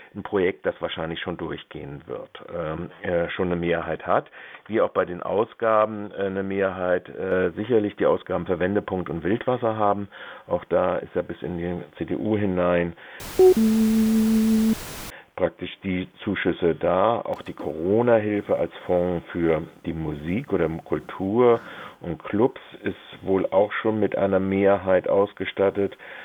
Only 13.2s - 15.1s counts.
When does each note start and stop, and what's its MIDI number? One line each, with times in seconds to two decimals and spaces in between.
13.39 13.52 66
13.56 14.73 57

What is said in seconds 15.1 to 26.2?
praktisch die Zuschüsse da, auch die Corona-Hilfe als Fonds für die Musik oder Kultur und Clubs ist wohl auch schon mit einer Mehrheit ausgestattet.